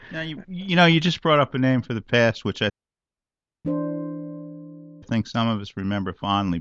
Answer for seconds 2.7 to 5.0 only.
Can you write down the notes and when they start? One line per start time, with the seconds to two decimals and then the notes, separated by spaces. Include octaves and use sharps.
3.65 E3 D4 C5